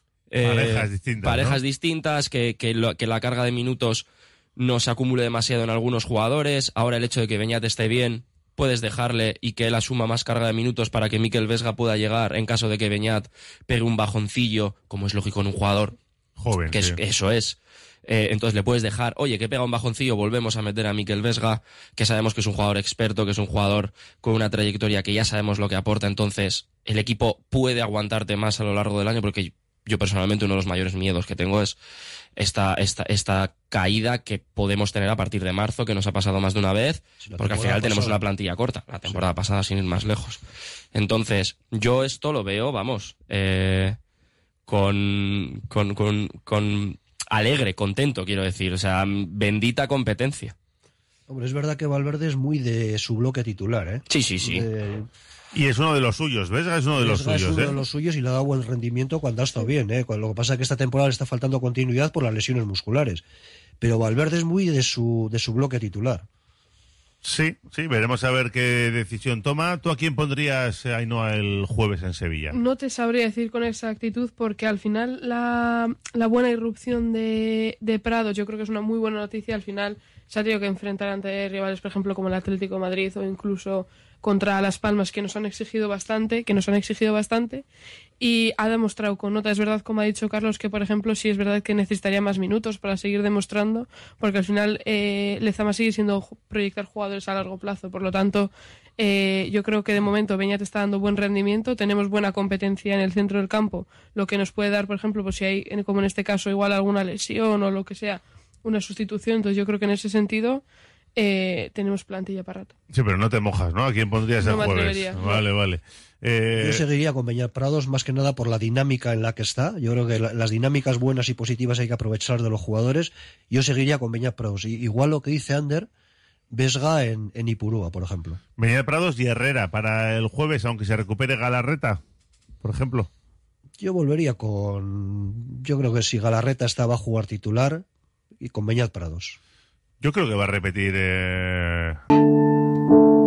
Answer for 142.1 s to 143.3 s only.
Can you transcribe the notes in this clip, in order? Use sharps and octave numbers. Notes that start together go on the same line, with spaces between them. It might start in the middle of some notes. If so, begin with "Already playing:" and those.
Already playing: D3 A3 A5
D3 A3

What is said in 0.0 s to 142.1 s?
eh, Parejas distintas, parejas ¿no? distintas, que, que, lo- que la carga de minutos no se acumule demasiado en algunos jugadores. Ahora el hecho de que Beñat esté bien, puedes dejarle y que él asuma más carga de minutos para que Mikel Vesga pueda llegar en caso de que Beñat pegue un bajoncillo, como es lógico en un jugador joven. Que es- eso es. Eh, entonces le puedes dejar, oye, que pega un bajoncillo, volvemos a meter a Mikel Vesga, que sabemos que es un jugador experto, que es un jugador con una trayectoria que ya sabemos lo que aporta, entonces el equipo puede aguantarte más a lo largo del año, porque yo personalmente uno de los mayores miedos que tengo es esta, esta, esta caída que podemos tener a partir de marzo, que nos ha pasado más de una vez, porque al final tenemos una plantilla corta, la temporada pasada sin ir más lejos. Entonces, yo esto lo veo, vamos, eh, con, con, con, con alegre, contento, quiero decir. O sea, bendita competencia. Hombre, es verdad que Valverde es muy de su bloque titular, ¿eh? Sí, sí, sí. De- Y es uno de los suyos, Vesga es uno de los Vesga es suyos, uno ¿eh? de los suyos y le ha dado buen rendimiento cuando ha estado bien, ¿eh? Lo que pasa es que esta temporada le está faltando continuidad por las lesiones musculares. Pero Valverde es muy de su, de su bloque titular. Sí, sí, veremos a ver qué decisión toma. ¿Tú a quién pondrías, eh, Ainhoa, el jueves en Sevilla? No te sabría decir con exactitud porque al final la, la buena irrupción de, de Prado yo creo que es una muy buena noticia. Al final se ha tenido que enfrentar ante rivales, por ejemplo, como el Atlético Madrid o incluso contra Las Palmas que nos han exigido bastante, que nos han exigido bastante y ha demostrado con nota. Es verdad, como ha dicho Carlos, que por ejemplo sí es verdad que necesitaría más minutos para seguir demostrando porque al final eh, Lezama sigue siendo proyectar jugadores a largo plazo. Por lo tanto, eh, yo creo que de momento Beñat está dando buen rendimiento, tenemos buena competencia en el centro del campo, lo que nos puede dar, por ejemplo, pues si hay, como en este caso, igual alguna lesión o lo que sea, una sustitución. Entonces yo creo que en ese sentido eh, tenemos plantilla para rato. Sí, pero no te mojas, ¿no? ¿A quién pondrías No el me jueves? atrevería. Vale, vale. Eh, Yo seguiría con Beñat Prados más que nada por la dinámica en la que está. Yo creo que la- las dinámicas buenas y positivas hay que aprovechar de los jugadores. Yo seguiría con Beñat Prados. Y- igual lo que dice Ander, Vesga en, en Ipurúa, por ejemplo. Beñat Prados y Herrera para el jueves, aunque se recupere Galarreta, por ejemplo. Yo volvería con. Yo creo que si Galarreta estaba a jugar titular y con Beñat Prados. Yo creo que va a repetir eh,